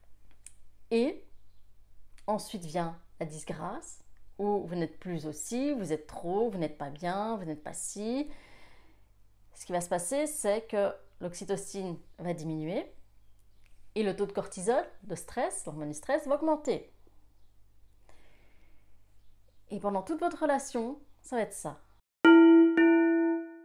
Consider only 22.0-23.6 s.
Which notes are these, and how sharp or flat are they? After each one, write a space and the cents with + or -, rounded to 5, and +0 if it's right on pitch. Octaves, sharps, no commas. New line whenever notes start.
E4 +10
E4 +15